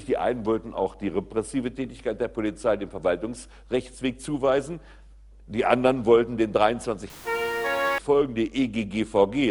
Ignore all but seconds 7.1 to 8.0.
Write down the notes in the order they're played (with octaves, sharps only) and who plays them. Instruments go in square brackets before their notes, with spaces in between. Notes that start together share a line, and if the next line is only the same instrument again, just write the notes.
[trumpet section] A#3 F4 A#4
C#4 C#5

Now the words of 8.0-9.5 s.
folgende EGGVG,